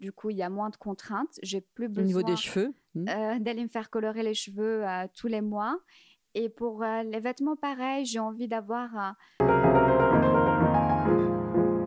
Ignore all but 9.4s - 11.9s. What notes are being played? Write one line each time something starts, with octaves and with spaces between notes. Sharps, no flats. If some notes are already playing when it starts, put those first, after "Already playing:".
Already playing: C#2 C3 F#3 G#4
A#4
C#2 C3 F#3 G#4
A#4
C5
A#4
F2 D#3 A#3 D#4 A#4
C5
A#4
A#4
F2 D#3 A#3 D#4
G#5
G#5
A#2 F3 G#3
A#2 F3 G#3